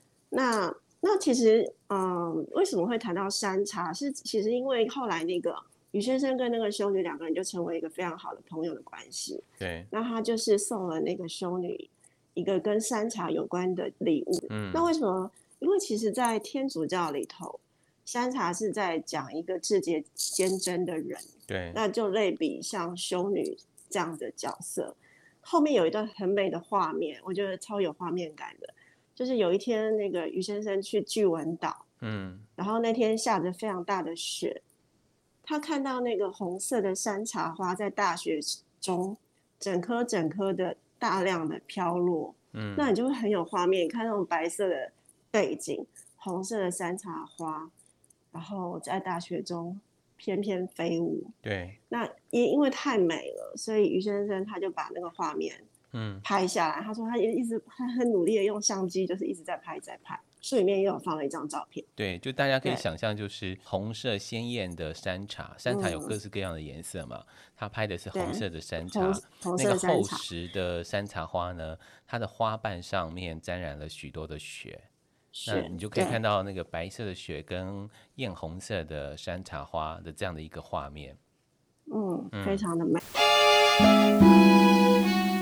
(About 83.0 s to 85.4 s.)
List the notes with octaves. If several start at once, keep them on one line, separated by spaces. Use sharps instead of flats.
G#4 D5 F5
G#3 C4 E5
G3 E4 F4 B4 G#5
F#4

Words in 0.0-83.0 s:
那那其实，嗯，为什么会谈到山茶？是其实因为后来那个于先生跟那个修女两个人就成为一个非常好的朋友的关系。对，那他就是送了那个修女一个跟山茶有关的礼物。嗯，那为什么？因为其实，在天主教里头，山茶是在讲一个志节坚贞的人。对，那就类比像修女这样的角色。后面有一段很美的画面，我觉得超有画面感的，就是有一天那个余先生去巨文岛，嗯，然后那天下着非常大的雪，他看到那个红色的山茶花在大雪中整颗整颗的大量的飘落，嗯，那你就会很有画面，看那种白色的背景，红色的山茶花，然后在大雪中。翩翩飞舞，对，那因因为太美了，所以于先生他就把那个画面嗯拍下来。嗯、他说他也一直他很努力的用相机，就是一直在拍在拍。书里面也有放了一张照片，对，就大家可以想象，就是红色鲜艳的山茶，山茶有各式各样的颜色嘛。他拍的是红色的山茶，那个厚实的山茶花呢，它的花瓣上面沾染了许多的雪。那你就可以看到那个白色的雪跟艳红色的山茶花的这样的一个画面，嗯，非常的美。